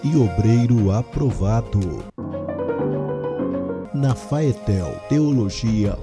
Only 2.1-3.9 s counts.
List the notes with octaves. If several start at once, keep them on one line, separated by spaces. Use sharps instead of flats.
F#1 F#2 D#3
C#5
D5
B4
A#4
D2 D3 G3 B3 B4
C#5
B4
B4
F#2 C#3 F#3 B3 C5
C#5
A#4